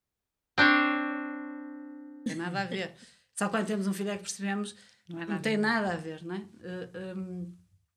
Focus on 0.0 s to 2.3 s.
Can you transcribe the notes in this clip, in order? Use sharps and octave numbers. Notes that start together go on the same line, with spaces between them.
C4 D4 C5 C#5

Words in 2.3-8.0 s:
tem nada a ver. Só quando temos um filho é que percebemos não, é não tem nada a ver, não é? Uh, um,